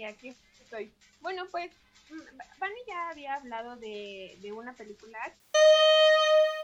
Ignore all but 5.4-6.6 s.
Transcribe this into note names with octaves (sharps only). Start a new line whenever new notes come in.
D#5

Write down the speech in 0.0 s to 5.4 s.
Aquí estoy. Bueno, pues, mm, Vani ya había hablado de, de una película